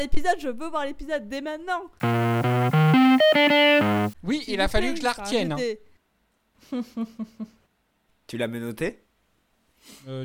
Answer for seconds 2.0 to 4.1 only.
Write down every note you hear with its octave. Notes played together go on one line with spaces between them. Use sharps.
A#2
B2
D#3
C4
D#5
D4
D4
G#2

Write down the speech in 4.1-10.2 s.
Oui, il a fallu que je la retienne. hein. Tu l'as menotté? Euh,